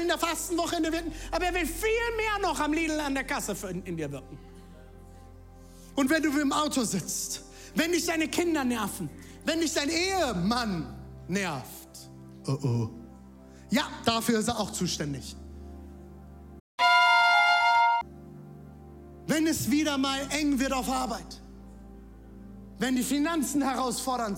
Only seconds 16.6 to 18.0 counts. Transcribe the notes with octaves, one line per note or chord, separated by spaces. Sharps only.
F5 B5
B5
A#5
A5
G#5
A5
A#5
A#5